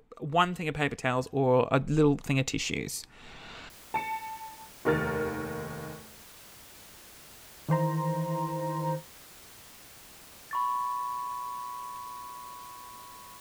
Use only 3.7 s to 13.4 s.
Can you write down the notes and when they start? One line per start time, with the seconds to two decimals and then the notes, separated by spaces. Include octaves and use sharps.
3.94 A5 C#7
4.85 F1 D#2 A#4 F6 A6
7.69 D#3 E3 C5 A#5
10.51 B5 C#6 A6